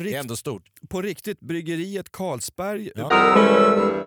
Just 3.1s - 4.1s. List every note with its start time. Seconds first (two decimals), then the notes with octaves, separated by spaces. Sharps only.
3.11 C2 F2 D#3 G3 A#4 F#5 D#6 E6
3.35 E3 G#3 A3 C#4 A4 B4
3.77 E2 G2